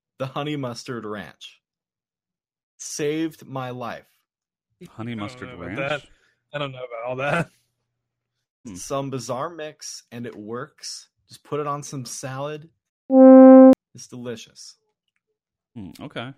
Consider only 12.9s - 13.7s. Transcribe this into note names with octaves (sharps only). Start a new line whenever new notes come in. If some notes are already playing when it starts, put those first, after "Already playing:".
C4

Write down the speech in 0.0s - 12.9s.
the honey mustard ranch. Saved my life. Honey mustard know ranch. that. I don't know about all that. Hmm. Some bizarre mix and it works. Just put it on some salad.